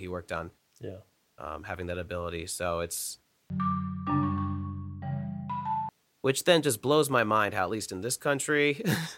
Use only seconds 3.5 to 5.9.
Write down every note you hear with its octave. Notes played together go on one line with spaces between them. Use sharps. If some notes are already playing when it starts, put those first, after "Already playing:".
Already playing: F#2 D3 F#3
D6
F#2 C#3 G3 D4 D6
C#6
C#6
C#3 E3 G3
B5
A5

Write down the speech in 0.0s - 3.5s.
he worked on. Yeah, um, having that ability. So it's